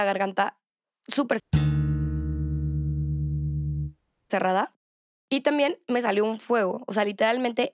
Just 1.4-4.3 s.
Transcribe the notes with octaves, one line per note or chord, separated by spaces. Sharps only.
D2 D3 D#3